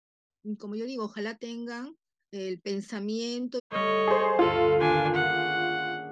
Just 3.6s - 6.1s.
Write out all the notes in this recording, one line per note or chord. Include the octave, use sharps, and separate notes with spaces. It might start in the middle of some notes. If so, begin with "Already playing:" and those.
G3 A3 C#5 D#5
G#4 C5
G1 D2 F4 A4
D#1 A#3 D4 G#5
C#4 D4 G#4 F#5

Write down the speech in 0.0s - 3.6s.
como yo digo, ojalá tengan el pensamiento